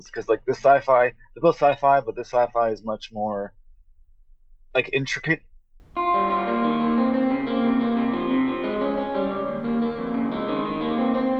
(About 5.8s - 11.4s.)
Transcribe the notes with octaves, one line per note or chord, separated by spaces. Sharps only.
F4
G3
F4
A#3
D#3
A#3
C4
C4
C#3
A#3
C3
A#3
C3
F3
C3
F3
G#3
C#4
C#4
G3
C#2
D#2
A#3
A#3
F2
C#3
G#3
D#3
D#3
A#3
C4
C4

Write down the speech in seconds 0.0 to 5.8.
because like this sci-fi, they're both sci-fi, but this sci-fi is much more like intricate